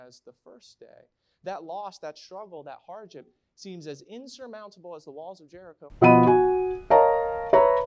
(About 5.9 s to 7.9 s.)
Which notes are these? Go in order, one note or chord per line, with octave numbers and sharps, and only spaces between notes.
B2 F3 B3 D#5 B5 D#7
F#4 G#5
A#4 C#5 D#5 F5 A5 A#5
B4 C#5 E5 A#5 B5